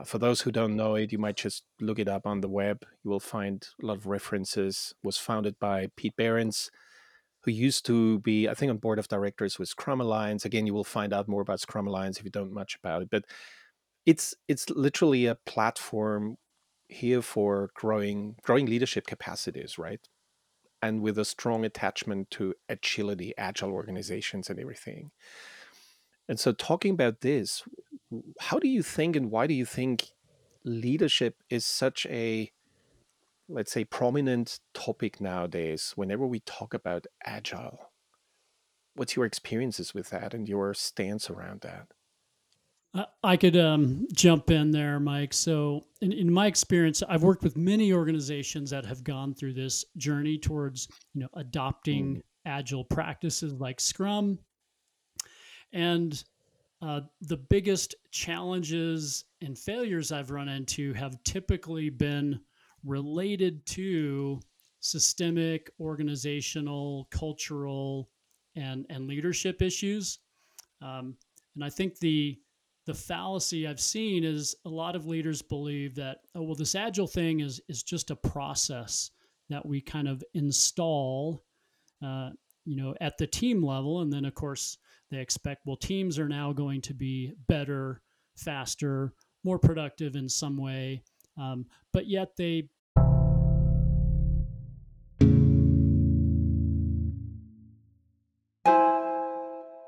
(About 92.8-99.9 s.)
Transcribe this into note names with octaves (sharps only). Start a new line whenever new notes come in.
D1 A1 C3 E3
E2 A2 C#3
E4 C5 G#5